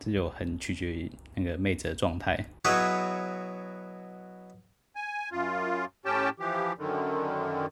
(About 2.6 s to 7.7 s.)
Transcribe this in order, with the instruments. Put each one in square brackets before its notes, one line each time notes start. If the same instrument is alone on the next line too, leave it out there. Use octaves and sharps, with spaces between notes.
[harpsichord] B2 F#3 E4 G#4 B4 C#5
[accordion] G#5
F#2 F4
A2 C#4 G4 G5 A5
E3 F3 G4
F#2 D3 D#3